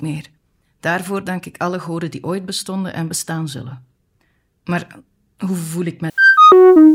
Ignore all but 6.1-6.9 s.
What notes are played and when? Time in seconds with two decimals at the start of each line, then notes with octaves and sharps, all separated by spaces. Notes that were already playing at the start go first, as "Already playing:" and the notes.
6.18 G6
6.37 D#6
6.52 F#4
6.76 D#4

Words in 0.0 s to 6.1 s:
meer. Daarvoor dank ik alle goden die ooit bestonden en bestaan zullen. Maar hoe voel ik me